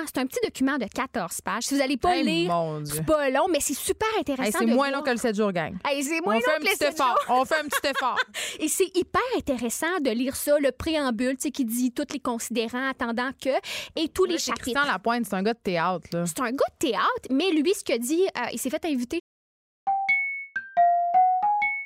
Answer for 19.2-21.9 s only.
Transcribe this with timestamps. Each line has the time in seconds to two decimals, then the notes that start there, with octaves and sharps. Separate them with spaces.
19.87 G5
20.09 C#7
20.56 G6
20.77 F5
21.14 F#5
21.43 G#5
21.62 C#7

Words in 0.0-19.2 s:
C'est un petit document de 14 pages. Si vous n'allez pas Hey, lire, c'est pas long, mais c'est super intéressant. Hey, c'est moins voir. long que le 7 jours gang. C'est moins On fait un que petit effort. jours. On fait un petit effort. Et c'est hyper intéressant de lire ça, le préambule, sais, qui dit tous les considérants attendant que, et tous les C'est chapitres. Christian Lapointe, c'est un gars de théâtre, là. C'est un gars de théâtre, mais lui, ce qu'il dit, euh, il s'est fait inviter,